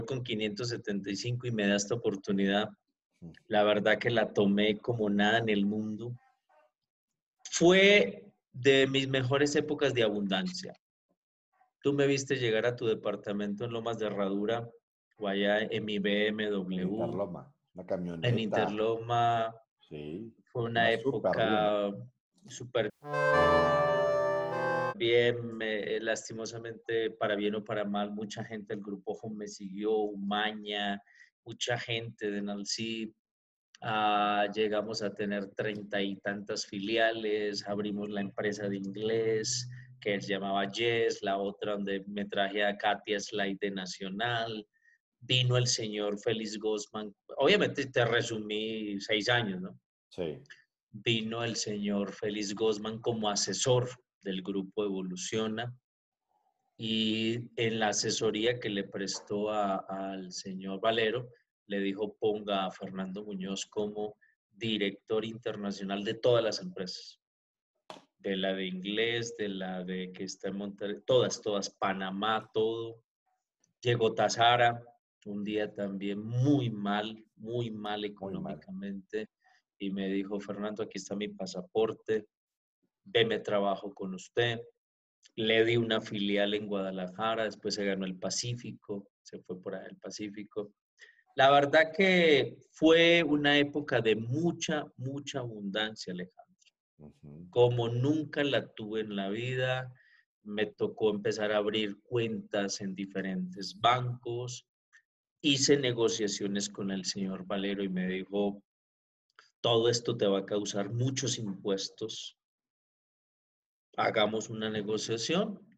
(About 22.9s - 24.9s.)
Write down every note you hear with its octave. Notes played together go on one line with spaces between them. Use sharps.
D3
C5
E2 D5
C3
C3
E3
B2 C5